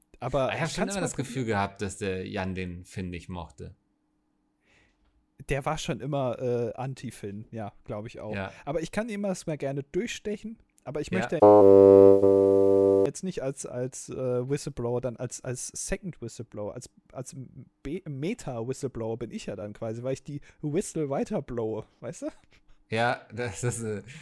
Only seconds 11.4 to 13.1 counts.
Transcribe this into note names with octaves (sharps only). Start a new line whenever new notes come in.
G#2
G2
G2